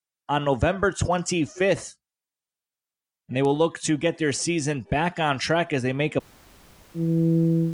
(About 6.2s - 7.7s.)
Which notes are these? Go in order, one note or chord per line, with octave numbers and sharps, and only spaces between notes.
E3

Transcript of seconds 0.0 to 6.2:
on November 25th. And they will look to get their season back on track as they make a